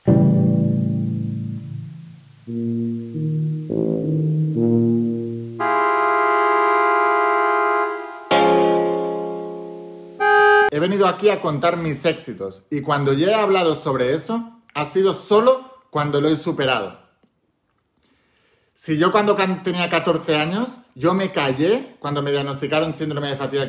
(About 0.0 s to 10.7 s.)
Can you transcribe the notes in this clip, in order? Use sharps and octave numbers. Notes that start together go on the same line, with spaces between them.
A2 C#3 E3 G3
A#2
D#3
A1
D#3
A#2
E4 F4 G4 G#4
F3 G#3 C#4
G#4 G5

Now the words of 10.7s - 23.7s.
He venido aquí a contar mis éxitos. Y cuando ya he hablado sobre eso, ha sido solo cuando lo he superado. Si yo cuando tenía 14 años, yo me callé cuando me diagnosticaron síndrome de fatiga